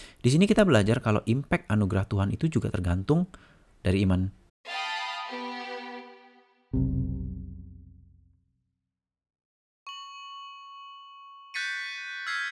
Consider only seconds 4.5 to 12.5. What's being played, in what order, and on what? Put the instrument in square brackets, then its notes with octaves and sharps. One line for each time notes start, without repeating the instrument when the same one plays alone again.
[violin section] F5 G5 A5 B5 D#6
B3 G4
[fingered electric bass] F1 B1 C3
[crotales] C#6 F#7
F#6 G6 A6 B6 C#7 D#7
E6 F6 G6 G#6 B6 C7